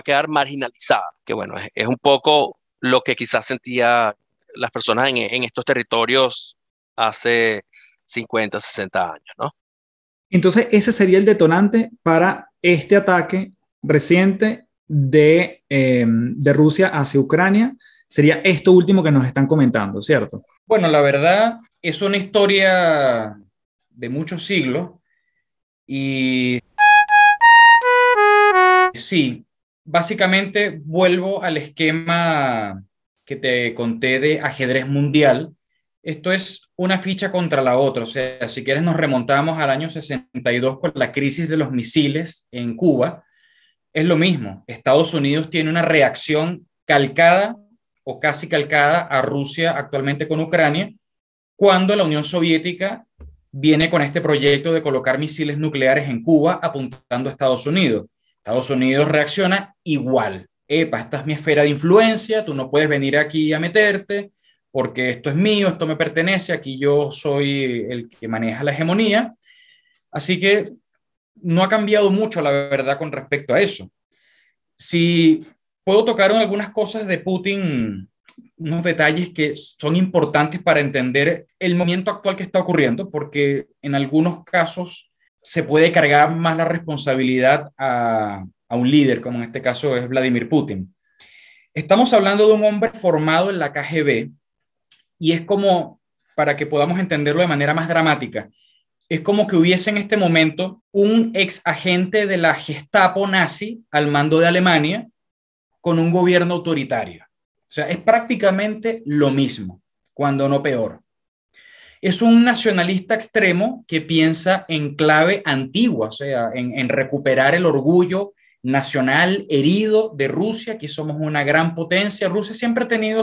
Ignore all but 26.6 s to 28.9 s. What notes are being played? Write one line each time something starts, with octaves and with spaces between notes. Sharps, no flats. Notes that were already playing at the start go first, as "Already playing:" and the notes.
G#5
G#5
A#5
B4
G#4
F#4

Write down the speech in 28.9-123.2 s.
sí, básicamente vuelvo al esquema que te conté de ajedrez mundial. Esto es una ficha contra la otra, o sea, si quieres nos remontamos al año 62 con la crisis de los misiles en Cuba. Es lo mismo, Estados Unidos tiene una reacción calcada o casi calcada a Rusia actualmente con Ucrania, cuando la Unión Soviética viene con este proyecto de colocar misiles nucleares en Cuba apuntando a Estados Unidos. Estados Unidos reacciona igual. Epa, esta es mi esfera de influencia, tú no puedes venir aquí a meterte porque esto es mío, esto me pertenece, aquí yo soy el que maneja la hegemonía. Así que no ha cambiado mucho, la verdad, con respecto a eso. Si puedo tocar algunas cosas de Putin, unos detalles que son importantes para entender el momento actual que está ocurriendo, porque en algunos casos se puede cargar más la responsabilidad a, a un líder, como en este caso es Vladimir Putin. Estamos hablando de un hombre formado en la KGB y es como, para que podamos entenderlo de manera más dramática, es como que hubiese en este momento un ex agente de la Gestapo nazi al mando de Alemania con un gobierno autoritario. O sea, es prácticamente lo mismo, cuando no peor. Es un nacionalista extremo que piensa en clave antigua, o sea, en, en recuperar el orgullo nacional herido de Rusia, que somos una gran potencia. Rusia siempre ha tenido